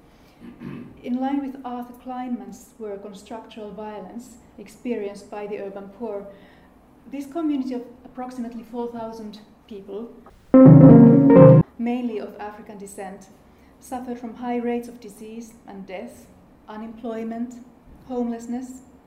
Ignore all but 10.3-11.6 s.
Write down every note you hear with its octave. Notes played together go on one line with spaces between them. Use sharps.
C4
C3 D#3 F#3 C#4
C4
A#3
C#4
A#4
C3 D#3 F#3 C5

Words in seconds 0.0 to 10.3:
In line with Arthur Kleinman's work on structural violence experienced by the urban poor, this community of approximately 4,000 people,